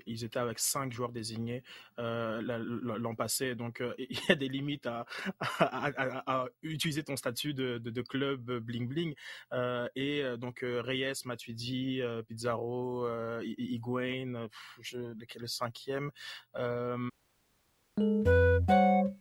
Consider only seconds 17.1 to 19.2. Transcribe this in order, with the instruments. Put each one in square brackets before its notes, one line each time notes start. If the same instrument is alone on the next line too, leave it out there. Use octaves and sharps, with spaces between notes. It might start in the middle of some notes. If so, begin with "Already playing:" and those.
[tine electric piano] G#3 A4
[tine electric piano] F2 [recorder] B4
[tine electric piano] G3 C5 C#5 [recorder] F#5